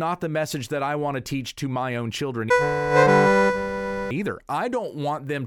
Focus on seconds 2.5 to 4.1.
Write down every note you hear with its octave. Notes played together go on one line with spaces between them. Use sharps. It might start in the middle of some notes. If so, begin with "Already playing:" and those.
Already playing: B4
D3
C5
G3 B4
G3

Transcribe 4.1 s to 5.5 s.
either. I don't want them